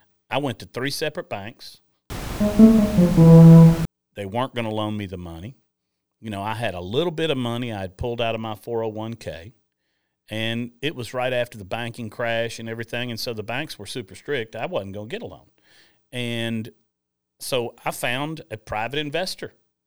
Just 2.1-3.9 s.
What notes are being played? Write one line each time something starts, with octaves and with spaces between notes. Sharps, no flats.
G#3
A3
G#3
F3
E3